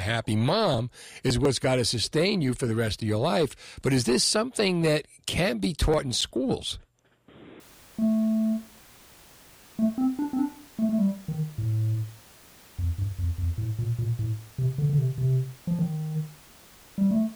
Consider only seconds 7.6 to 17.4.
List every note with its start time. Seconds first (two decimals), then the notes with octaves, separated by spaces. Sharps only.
7.98 A3
9.79 A3
9.98 C4
10.19 D4
10.33 C4
10.39 D4
10.79 A3
10.89 A3
10.98 G3
11.28 D#3
11.58 A2
12.79 F2
12.98 G2
13.19 F2
13.38 F2
13.58 A2
13.79 A#2
13.99 A#2
14.19 A2
14.58 C3
14.78 D3
14.89 D3
14.98 C3
15.18 C3
15.67 F3
15.79 D#3
16.98 G3
17.11 A3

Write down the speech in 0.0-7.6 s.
happy mom is what's got to sustain you for the rest of your life. But is this something that can be taught in schools?